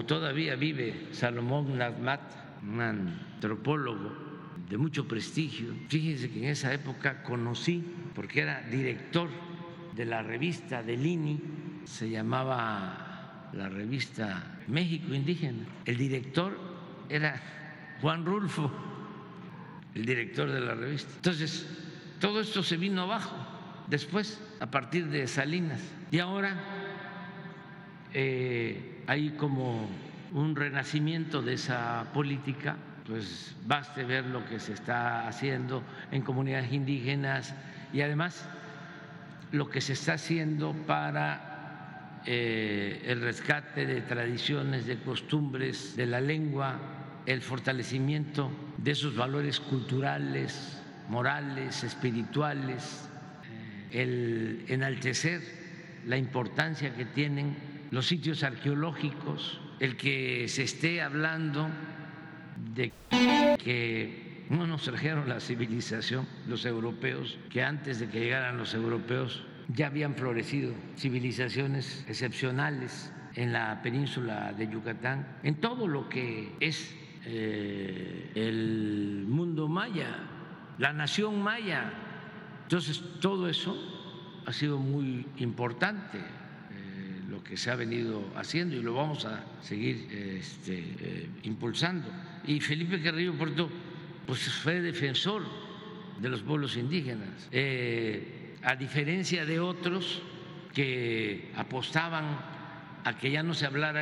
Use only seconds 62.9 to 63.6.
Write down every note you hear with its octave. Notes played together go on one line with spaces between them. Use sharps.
B3
D4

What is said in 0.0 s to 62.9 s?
todavía vive Salomón Nazmat, un antropólogo de mucho prestigio. Fíjense que en esa época conocí, porque era director de la revista del INI, se llamaba la revista México Indígena. El director era Juan Rulfo, el director de la revista. Entonces, todo esto se vino abajo después, a partir de Salinas. Y ahora eh, hay como un renacimiento de esa política, pues baste ver lo que se está haciendo en comunidades indígenas y además lo que se está haciendo para eh, el rescate de tradiciones, de costumbres, de la lengua, el fortalecimiento de esos valores culturales, morales, espirituales, eh, el enaltecer la importancia que tienen los sitios arqueológicos, el que se esté hablando de